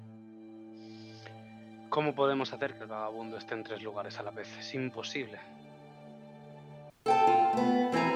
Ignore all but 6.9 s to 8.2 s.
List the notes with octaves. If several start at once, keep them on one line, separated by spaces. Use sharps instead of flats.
A4 G5 A5
F4
A3 B3
E3 C4 E4 G#5 A#5